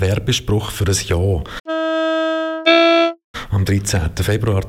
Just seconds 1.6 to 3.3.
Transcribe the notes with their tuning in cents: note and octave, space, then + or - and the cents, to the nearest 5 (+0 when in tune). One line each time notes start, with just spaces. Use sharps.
E4 -45
E4 +25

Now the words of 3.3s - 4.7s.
am 13. Februar